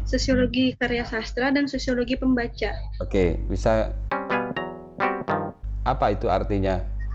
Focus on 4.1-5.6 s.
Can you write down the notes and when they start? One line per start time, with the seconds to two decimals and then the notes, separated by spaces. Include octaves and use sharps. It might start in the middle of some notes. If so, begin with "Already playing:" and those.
4.11 G3 C4 C#4
4.30 B2 G3 B3 B4 F5 G#5
4.56 E2 F#3 A#5
5.00 G3 B3 C4 F#4 G4
5.28 G2 D#3 F3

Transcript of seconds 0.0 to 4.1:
sosiologi karya sastra, dan sosiologi pembaca. Oke, bisa